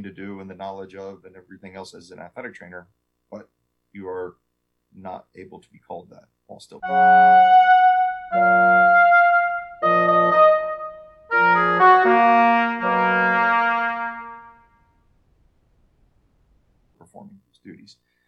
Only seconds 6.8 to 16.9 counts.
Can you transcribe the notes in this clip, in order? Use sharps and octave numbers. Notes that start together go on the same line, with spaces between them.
C#3 F#3 F#5
A#2 F#3 F5
A#2 F3 D#5
D#5
D#5
A#2 F3 A#4
G#4
F#4
A#3
B2 F#3 A#3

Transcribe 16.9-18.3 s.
performing those duties.